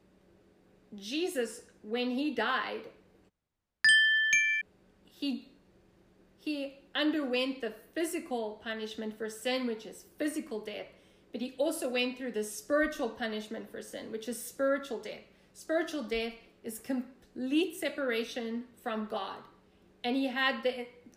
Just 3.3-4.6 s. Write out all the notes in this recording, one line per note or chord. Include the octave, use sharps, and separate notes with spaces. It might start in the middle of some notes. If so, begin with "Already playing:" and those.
A6 G7
D7